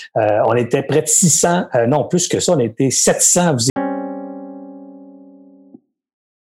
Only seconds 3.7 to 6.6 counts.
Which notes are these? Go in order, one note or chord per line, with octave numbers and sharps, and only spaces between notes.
G3 C4 C#4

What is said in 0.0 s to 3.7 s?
Euh, on était près de 600, non plus que ça, on était 700 à vous